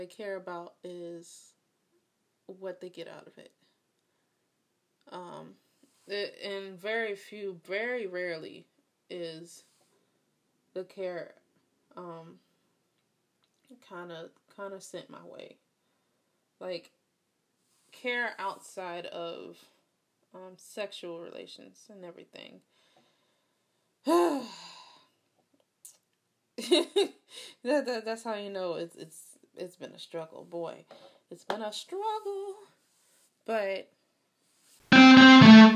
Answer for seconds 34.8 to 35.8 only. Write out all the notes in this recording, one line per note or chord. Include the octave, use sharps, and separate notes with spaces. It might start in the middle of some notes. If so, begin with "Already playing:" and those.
C4
C4
A3